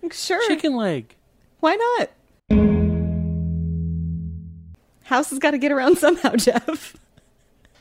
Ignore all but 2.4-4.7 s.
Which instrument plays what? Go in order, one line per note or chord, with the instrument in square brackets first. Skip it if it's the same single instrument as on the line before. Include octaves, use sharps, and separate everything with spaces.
[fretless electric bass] E2 G#3